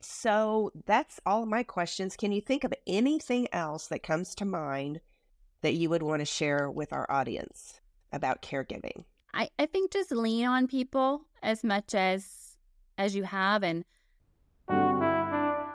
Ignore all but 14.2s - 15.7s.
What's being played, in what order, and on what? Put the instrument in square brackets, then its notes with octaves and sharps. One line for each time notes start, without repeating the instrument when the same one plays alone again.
[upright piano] G2 D3 G3 C4 [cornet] F#4
[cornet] E4
D4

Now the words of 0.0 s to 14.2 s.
So that's all of my questions. Can you think of anything else that comes to mind that you would want to share with our audience about caregiving? I, I think just lean on people as much as as you have and